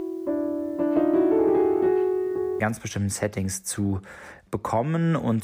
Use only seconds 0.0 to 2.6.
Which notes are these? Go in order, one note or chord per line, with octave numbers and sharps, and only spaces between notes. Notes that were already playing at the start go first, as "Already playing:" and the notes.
Already playing: E4 F#4
D4 E4
D4 E4
D#4 F4
E4 F#4
A4
G#4
G4
F#4 G#4
F#4 G#4
F#4 G#4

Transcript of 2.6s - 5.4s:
ganz bestimmten Settings zu bekommen und